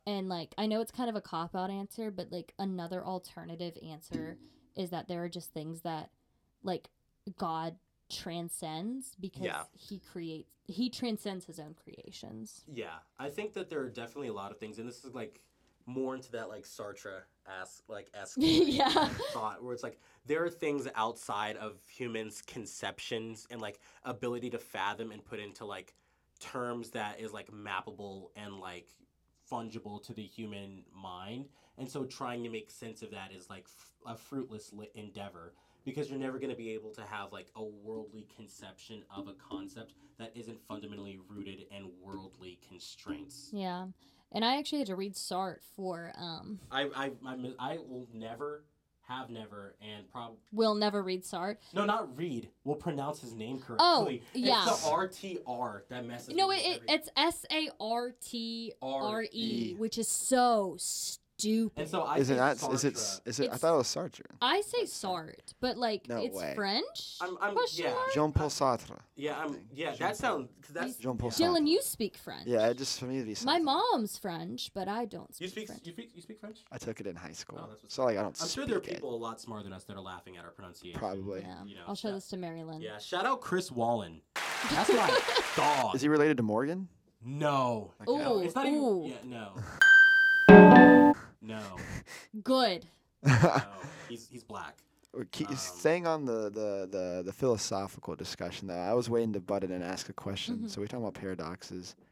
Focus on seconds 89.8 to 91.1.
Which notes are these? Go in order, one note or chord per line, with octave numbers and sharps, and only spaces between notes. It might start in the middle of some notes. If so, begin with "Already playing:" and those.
G6
F#3 G#3 D4
B3 A5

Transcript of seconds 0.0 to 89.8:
And like I know it's kind of a cop out answer, but like another alternative answer is that there are just things that like God transcends because Yeah. he creates he transcends his own creations. Yeah, I think that there are definitely a lot of things, and this is like more into that like Sartre ask like esque Yeah. thought, where it's like there are things outside of humans' conceptions and like ability to fathom and put into like terms that is like mappable and like fungible to the human mind, and so trying to make sense of that is like f- a fruitless li- endeavor because you're never going to be able to have like a worldly conception of a concept that isn't fundamentally rooted in worldly constraints. Yeah. And I actually had to read Sartre for um I I I, I will never have never and probably will never read Sartre. no not read will pronounce his name correctly. Oh, yeah. It's the RTR that messes. No, it, it it's S A R T R E, which is so stupid. And so I is it not? Is it? Sartre- Is it? I thought it was Sartre. I say Sartre, but like No it's way. French? I'm- I'm- yeah. mark? Jean Paul Sartre. Yeah, I'm. Yeah, that sounds. Cause that's Jean Paul Dylan, you speak French. Yeah, it just for me to be. My mom's French, but I don't speak, You speak. French. You speak. You speak French. I took it in high school, Oh, that's what's so like I don't I'm speak sure there are it. people a lot smarter than us that are laughing at our pronunciation. Probably. Yeah. You know, I'll show shout- this to Marilyn. Yeah. Shout out Chris Wallen. That's my dog. Is he related to Morgan? No. Ooh, it's not ooh. even. Yeah. No.